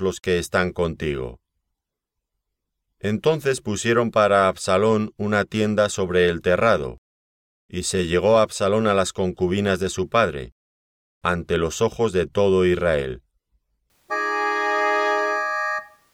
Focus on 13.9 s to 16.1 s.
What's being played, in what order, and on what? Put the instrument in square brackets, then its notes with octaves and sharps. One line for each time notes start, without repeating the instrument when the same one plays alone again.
[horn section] D#4 F4 G#4 [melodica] D#5 G#5 D6